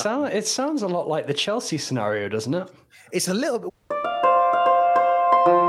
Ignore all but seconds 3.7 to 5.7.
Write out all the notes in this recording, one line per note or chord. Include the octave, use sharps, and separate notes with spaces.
D5
F5
C5
F5
C5
C5
C6
F3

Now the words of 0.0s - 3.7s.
Sound, it sounds a lot like the Chelsea scenario, doesn't it? It's a little bit.